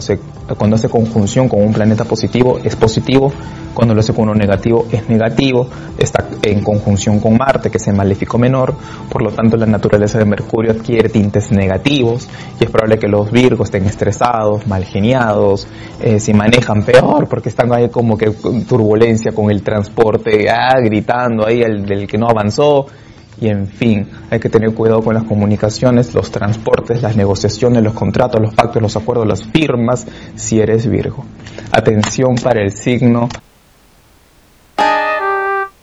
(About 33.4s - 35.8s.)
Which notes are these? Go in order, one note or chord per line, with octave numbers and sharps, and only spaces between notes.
D4 D#4 G#4 D#5 A5
G4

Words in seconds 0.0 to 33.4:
se, cuando hace conjunción con un planeta positivo es positivo, cuando lo hace con uno negativo es negativo, está en conjunción con Marte que es el menor, por lo tanto la naturaleza de Mercurio adquiere tintes negativos y es probable que los Virgos estén estresados, mal geniados, eh, si manejan peor porque están ahí como que turbulencia con el transporte, ah, gritando ahí el del que no avanzó, y en fin, hay que tener cuidado con las comunicaciones, los transportes, las negociaciones, los contratos, los pactos, los acuerdos, las firmas, si eres Virgo. Atención para el signo